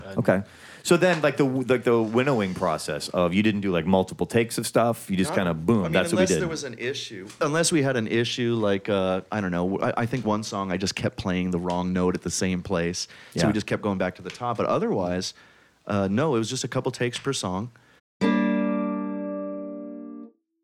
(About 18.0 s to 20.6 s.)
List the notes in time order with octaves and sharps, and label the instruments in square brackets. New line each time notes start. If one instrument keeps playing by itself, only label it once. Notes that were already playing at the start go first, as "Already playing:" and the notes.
[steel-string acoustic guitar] G3 A#3 D4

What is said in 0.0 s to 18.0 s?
and- Okay. So then, like the like the winnowing process of you didn't do like multiple takes of stuff. You just kind of boom. I mean, that's what we unless did. there was an issue. Unless we had an issue, like uh, I don't know. I, I think one song I just kept playing the wrong note at the same place, so Yeah. we just kept going back to the top. But otherwise, uh, no, it was just a couple takes per song,